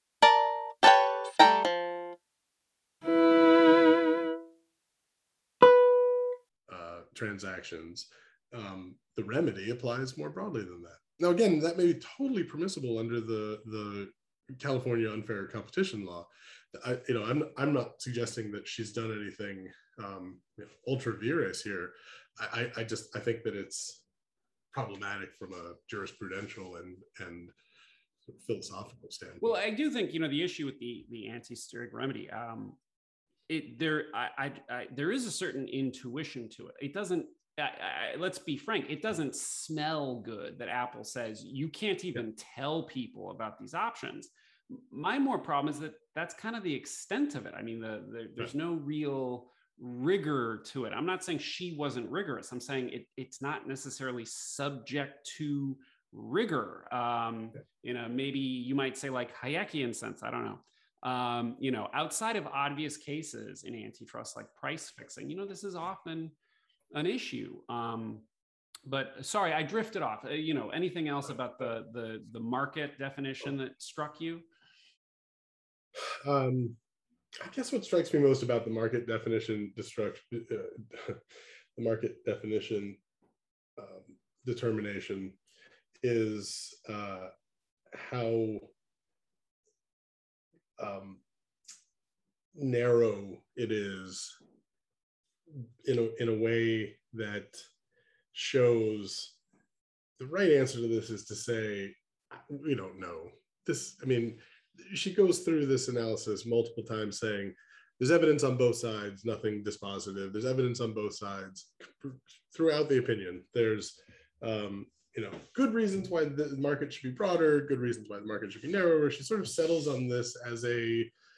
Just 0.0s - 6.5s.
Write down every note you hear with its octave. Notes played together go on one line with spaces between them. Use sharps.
A#4 D5 A5
G4 A4 B4 C#5 G5
G3 A3 A4 G5 A#5
F3
E4 B4
B4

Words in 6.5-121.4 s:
uh, transactions. Um, the remedy applies more broadly than that. Now, again, that may be totally permissible under the the California unfair competition law. I, you know, I'm I'm not suggesting that she's done anything um, you know, ultra vires here. I, I just I think that it's problematic from a jurisprudential and and philosophical standpoint. Well, I do think you know the issue with the the anti-steering remedy. Um, it there I, I, I there is a certain intuition to it. It doesn't I, I, let's be frank, it doesn't smell good that Apple says you can't even tell people about these options. My more problem is that that's kind of the extent of it. I mean, the, the there's no real rigor to it. I'm not saying she wasn't rigorous. I'm saying it, it's not necessarily subject to rigor um, in a maybe you might say like Hayekian sense. I don't know. Um, you know, outside of obvious cases in antitrust like price fixing, you know, this is often an issue. Um, but sorry, I drifted off. Uh, you know, anything else about the the the market definition that struck you? Um, I guess what strikes me most about the market definition destruction, uh, the market definition um, determination, is uh, how um, narrow it is in a, in a way that shows the right answer to this is to say we don't know. This i mean she goes through this analysis multiple times saying there's evidence on both sides nothing dispositive. There's evidence on both sides. Throughout the opinion there's um, you know good reasons why the market should be broader good reasons why the market should be narrower. She sort of settles on this as a